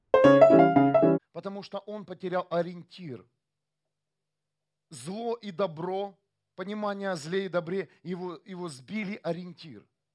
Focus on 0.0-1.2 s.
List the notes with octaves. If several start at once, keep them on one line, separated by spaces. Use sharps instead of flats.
C5
C#3 C#5
E5
E3 G3 C#4 E4
F5
C#3 F5
E5
E3 G3 C#4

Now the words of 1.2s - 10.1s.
Потому что он потерял ориентир. Зло и добро, понимание о зле и добре, его, его сбили ориентир.